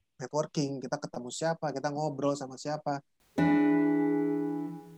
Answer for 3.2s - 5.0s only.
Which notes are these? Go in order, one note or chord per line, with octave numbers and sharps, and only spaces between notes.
E3 D4 G#4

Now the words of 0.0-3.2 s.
networking. Kita ketemu siapa, kita ngobrol sama siapa,